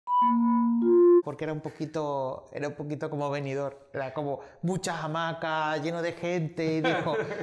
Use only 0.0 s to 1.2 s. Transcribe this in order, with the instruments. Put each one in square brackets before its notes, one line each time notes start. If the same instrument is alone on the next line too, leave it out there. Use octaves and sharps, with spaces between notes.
[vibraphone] B5
A#3
F4